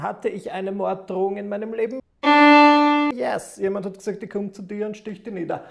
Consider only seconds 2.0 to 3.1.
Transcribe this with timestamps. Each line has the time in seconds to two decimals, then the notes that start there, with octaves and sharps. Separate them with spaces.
2.24 D4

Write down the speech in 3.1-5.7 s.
Yes. Jemand hat gesagt, ich komme zu dir und stich dich nieder.